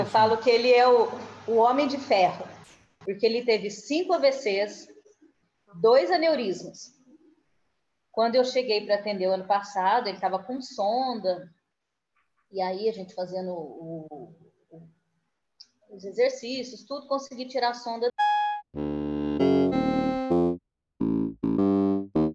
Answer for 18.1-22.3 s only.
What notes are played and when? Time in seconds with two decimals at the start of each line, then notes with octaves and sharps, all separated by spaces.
18.19 G#5
18.76 D2
19.39 F#2 C#3
19.72 D#1 C4
20.30 F2
21.00 A1
21.43 A1
21.58 G2
22.15 D#2